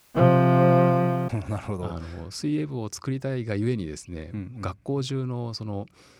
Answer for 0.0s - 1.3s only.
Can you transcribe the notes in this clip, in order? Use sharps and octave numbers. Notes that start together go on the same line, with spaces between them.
C3 F3